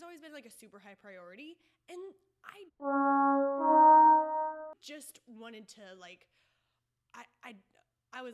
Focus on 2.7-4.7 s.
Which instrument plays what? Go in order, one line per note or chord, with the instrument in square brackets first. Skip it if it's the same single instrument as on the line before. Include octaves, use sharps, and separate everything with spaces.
[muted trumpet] C#4
D#4